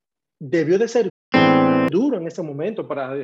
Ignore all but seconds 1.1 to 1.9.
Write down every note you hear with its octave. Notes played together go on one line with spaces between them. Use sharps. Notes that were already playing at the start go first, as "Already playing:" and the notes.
A2 E3 G#3 B3 C4 D4